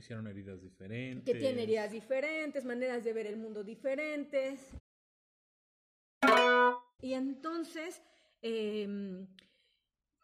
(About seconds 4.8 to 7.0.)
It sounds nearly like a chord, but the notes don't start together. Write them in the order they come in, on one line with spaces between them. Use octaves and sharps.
C#4 A3 B3 B4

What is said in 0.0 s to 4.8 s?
hicieron heridas diferentes. Que tiene heridas diferentes, maneras de ver el mundo diferentes.